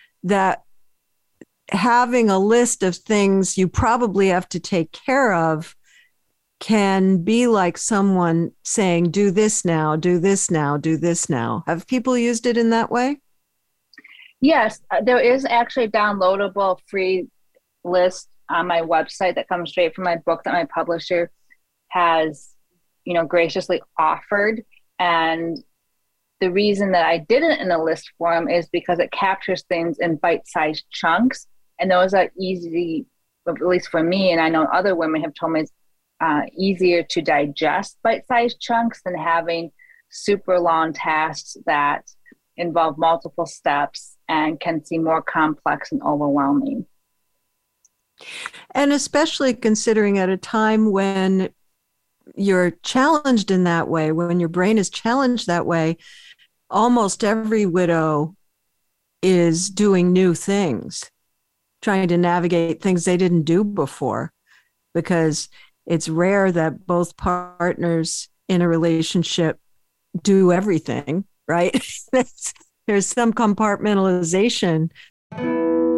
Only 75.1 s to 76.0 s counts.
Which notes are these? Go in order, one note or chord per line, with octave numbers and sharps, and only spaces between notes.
A3
B3
E4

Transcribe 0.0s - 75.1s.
that having a list of things you probably have to take care of can be like someone saying, do this now, do this now, do this now. Have people used it in that way? Yes, uh, there is actually a downloadable free list on my website that comes straight from my book that my publisher has, you know, graciously offered. And the reason that I did it in a list form is because it captures things in bite-sized chunks, and those are easy, at least for me, and I know other women have told me it's uh, easier to digest bite-sized chunks than having super long tasks that involve multiple steps and can seem more complex and overwhelming. And especially considering at a time when you're challenged in that way, when your brain is challenged that way, almost every widow is doing new things, trying to navigate things they didn't do before, because it's rare that both partners in a relationship do everything, right? There's some compartmentalization.